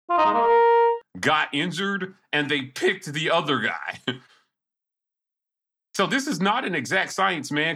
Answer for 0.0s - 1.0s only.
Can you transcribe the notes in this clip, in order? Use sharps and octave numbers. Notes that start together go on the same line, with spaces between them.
F4
D#4
G#3
A#3
A#4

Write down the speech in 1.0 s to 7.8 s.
got injured and they picked the other guy. so this is not an exact science, man.